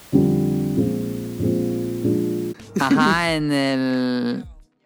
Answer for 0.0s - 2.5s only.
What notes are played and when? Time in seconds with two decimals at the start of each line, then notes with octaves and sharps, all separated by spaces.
0.12 F2 D3 G3 D4
0.77 A#1 A#2 G#3 C4 F4
1.39 A#1 A#2 G#3 C4 F4
2.03 A#2 F3 G#3 D4